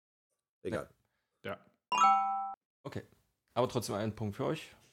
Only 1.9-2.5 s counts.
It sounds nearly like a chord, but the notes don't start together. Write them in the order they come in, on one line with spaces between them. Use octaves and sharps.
B5 A5 D6 E6 G5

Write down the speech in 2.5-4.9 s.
Okay. Aber trotzdem ein Punkt für euch.